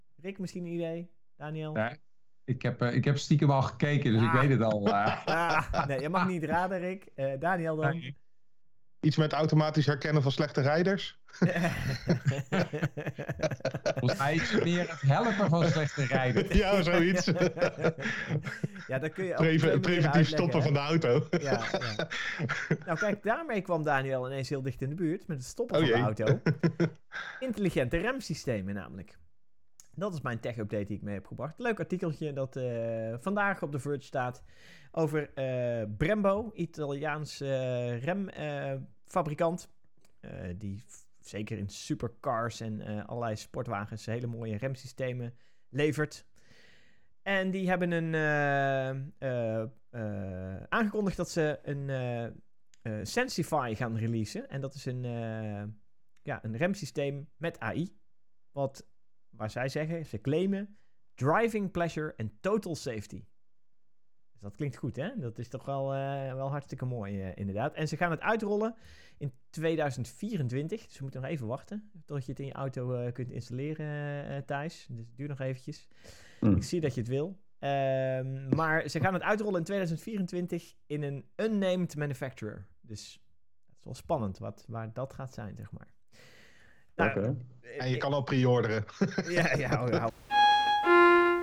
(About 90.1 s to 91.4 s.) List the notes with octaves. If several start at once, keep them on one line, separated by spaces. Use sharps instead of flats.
G#5
F4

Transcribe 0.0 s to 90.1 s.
Rick, misschien een idee? Daniel? Nee. Ik heb, uh, ik heb stiekem al gekeken, dus ah. ik weet het al. Uh. Ah, nee, je mag niet raden, Rick. Uh, Daniel dan? Nee. Iets met automatisch herkennen van slechte rijders? Volgens mij is het meer het helpen van slechte rijders. Ja, zoiets. ja, dan kun je Preven, preventief stoppen van de auto. ja, ja, Nou kijk, daarmee kwam Daniel ineens heel dicht in de buurt met het stoppen oh van de auto. Intelligente remsystemen namelijk. Dat is mijn tech-update die ik mee heb gebracht. Leuk artikeltje dat uh, vandaag op de Verge staat over uh, Brembo, Italiaans uh, remfabrikant. die zeker in supercars en allerlei sportwagens hele mooie remsystemen levert. En die hebben een, aangekondigd dat ze een Sensify gaan releasen. En dat is een, ja, een remsysteem met AI. Wat waar zij zeggen, ze claimen driving pleasure en total safety. Dus dat klinkt goed, hè? Dat is toch wel, uh, wel hartstikke mooi, uh, inderdaad. En ze gaan het uitrollen in 2024. Dus we moeten nog even wachten tot je het in je auto uh, kunt installeren, Thijs. Dus het duurt nog eventjes. Mm. Ik zie dat je het wil. Um, maar ze gaan het uitrollen in 2024 in een unnamed manufacturer. Dus dat is wel spannend wat, waar dat gaat zijn, zeg maar. Nou, En je kan al pre-orderen. Ja, ja hou